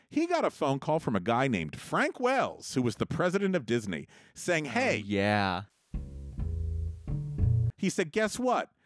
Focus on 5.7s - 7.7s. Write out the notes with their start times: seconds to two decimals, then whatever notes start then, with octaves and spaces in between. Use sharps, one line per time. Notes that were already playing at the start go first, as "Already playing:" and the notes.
5.94 C#2
6.38 A1 E2
7.08 D3 D#4
7.38 F2 A#2